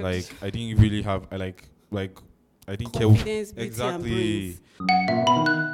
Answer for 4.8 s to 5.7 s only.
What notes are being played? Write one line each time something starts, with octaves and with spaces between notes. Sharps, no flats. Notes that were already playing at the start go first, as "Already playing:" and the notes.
Already playing: F#2 D#6
F#5
A#2 E5
B2 B5
D#3
F#6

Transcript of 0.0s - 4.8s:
like I didn't really have I like like I didn't care. confidence, and Exactly.